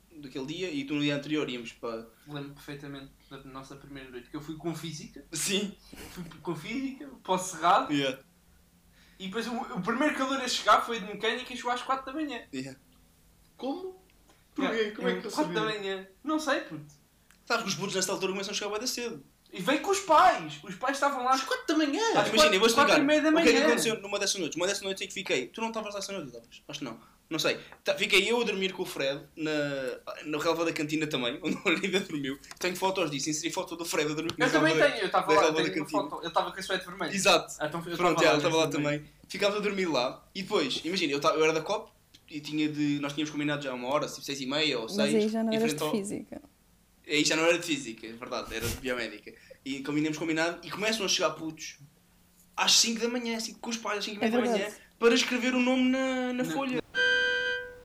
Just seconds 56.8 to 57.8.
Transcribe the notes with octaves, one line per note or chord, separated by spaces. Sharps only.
B4 G6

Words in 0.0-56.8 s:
daquele dia e tu no dia anterior íamos para. Lembro perfeitamente da nossa primeira noite, que eu fui com física, Sim! fui com física, para o cerrado, Yeah. e depois o, o primeiro calor a chegar foi de mecânica e chegou às 4 da manhã. Yeah. Como? Yeah, Porquê? Como é que tu 4 da sabia? manhã. Não sei, puto. Sabes que os putos nesta altura começam a chegar bem da cedo. E veio com os pais. Os pais estavam lá às 4 da manhã. Ah, imagina, eu vou quatro explicar. e meia da O que é manhã. que aconteceu numa dessas noites? Uma dessas noites em que fiquei. Tu não estavas lá essa noite, estavas? Acho que não. Não sei. Tá, fiquei eu a dormir com o Fred na, na relva da cantina também, onde o Olivia dormiu. Tenho fotos disso, inseri foto do Fred a dormir na Eu também da- tenho, eu estava lá, relva da tenho uma foto. Ele estava com a suéte vermelho. Exato. Ah, então eu Pronto, estava lá ela estava lá nesse também. Ficámos a dormir lá e depois, imagina, eu, tava- eu era da COP e tinha de. Nós tínhamos combinado já uma hora, tipo seis e meia ou Mas seis. aí já não eras de ao- física. Aí já não era de física, é verdade, era de biomédica. E combinamos combinado e começam a chegar putos às 5 da manhã, assim, com os pais às 5 É da manhã, para escrever o nome na, na, Na- folha.